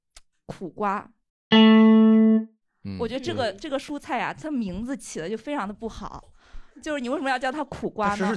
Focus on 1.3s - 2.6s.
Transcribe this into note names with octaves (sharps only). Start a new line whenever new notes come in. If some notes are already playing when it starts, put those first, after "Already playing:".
A3